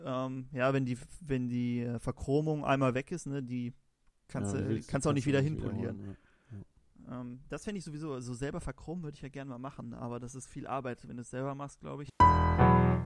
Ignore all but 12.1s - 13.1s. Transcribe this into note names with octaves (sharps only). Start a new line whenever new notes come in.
E1 B5
E2 B2 F#3